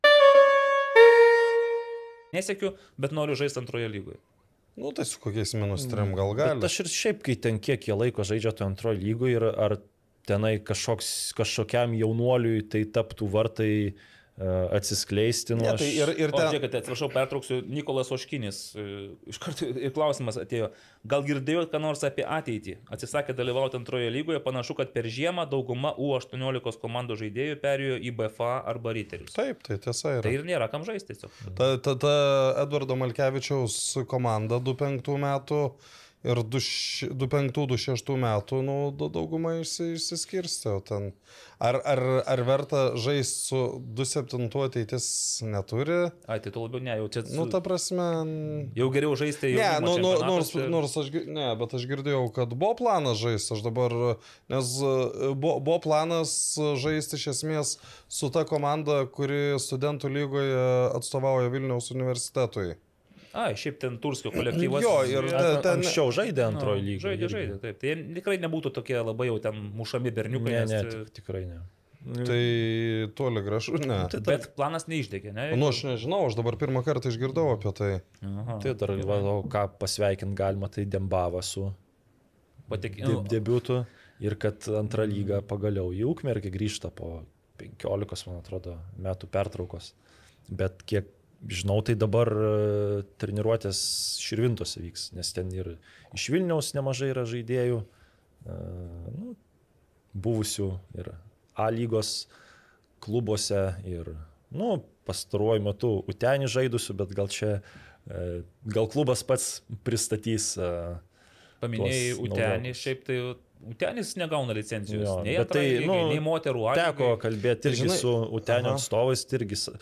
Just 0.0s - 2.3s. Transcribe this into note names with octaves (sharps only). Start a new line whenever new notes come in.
D5
C#5
C#5
A#4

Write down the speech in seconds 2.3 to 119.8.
Nesiekiu, bet noriu žaisti antroje lygoje. Nu, tai su kokiais minus trim gal Bet gali. aš ir šiaip, kai ten kiek jie laiko žaidžia to antrojo lygoje ir ar tenai kažkoks, kažkokiam jaunuoliui tai taptų vartai atsiskleisti. Nu, Ne, tai ir, ir O, ten, žiūrėkite, atsiprašau, pertrauksiu, Nikolas Oškinis. Iš karto ir klausimas atėjo. Gal girdėjot ką nors apie ateitį? Atsisakė dalyvauti antroje lygoje, panašu, kad per žiemą dauguma U18 komandų žaidėjų perėjo į BFA arba Riterius. taip, tai tiesa Tai yra. ir nėra kam žaisti tiesiog. Ta, ta, ta Edvardo Malkevičiaus komanda 25 metų ir 25-26 metų, nu, da- dauguma išsi, išsiskirstė. Ar, ar, ar verta žaisti su 27 ateitis neturi? Ai, tu labiau ne, jau čia... Su... Nu, ta prasme. Jau geriau žaisti jau. Ne, nu, nu, nors, nors aš, ne, bet aš girdėjau, kad buvo planas žaisti, aš dabar, nes e, buvo, buvo planas žaisti iš esmės su ta komanda, kuri studentų lygoje atstovauja Vilniaus universitetui. Ai, šiaip ten Turskio kolektyvas. Jo, ir ta- ten- Anksčiau žaidė Nu, antrojo lygoje. Žaidė, žaidė, taip. Tai tikrai nebūtų tokie labai jau ten mušami berniukai. Ne, nes, ne, e, tik, tikrai ne. Tai toli gražu, ne. Tai dar, Bet planas neišdegė, ne? Nu, aš nežinau, aš dabar pirmą kartą išgirdau apie tai. Aha. tai dar va, o ką pasveikinti galima, tai Dembava su Patek... de, nu, debiutu ir kad antrą lygą pagaliau į Ukmergį grįžta po 15, man atrodo, metų pertraukos. Bet kiek žinau, tai dabar e, treniruotės Širvintose vyks, nes ten ir iš Vilniaus nemažai yra žaidėjų, e, nu, buvusių ir A lygos klubuose ir, nu, pastaruoju metu Utenį žaidusių, bet gal čia, e, gal klubas pats pristatys Paminėjai Utenį, naujokus. šiaip tai Utenis negauna licenzijos. Jo, nei bet tai, antrai lygai, nu, nei moterų A Teko kalbėti Tai irgi žinai- su Utenio Aha. atstovais, tai irgi,